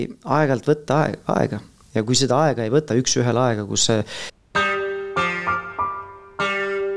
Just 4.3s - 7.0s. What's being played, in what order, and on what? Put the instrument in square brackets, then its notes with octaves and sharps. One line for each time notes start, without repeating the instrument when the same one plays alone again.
[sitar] G3 [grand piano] D#6 G6
[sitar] F3 [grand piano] D6 F6
[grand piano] D6 F6
B5 D6
[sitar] G3 [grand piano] D6 F6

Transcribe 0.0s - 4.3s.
aeg-ajalt võtta aeg, aega ja kui seda aega ei võta üks-ühele aega, kus